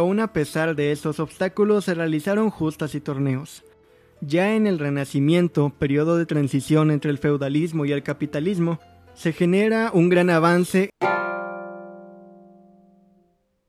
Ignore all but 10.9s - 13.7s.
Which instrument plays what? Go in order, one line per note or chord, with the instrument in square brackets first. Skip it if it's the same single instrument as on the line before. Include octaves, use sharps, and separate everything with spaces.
[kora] F3 G3 F4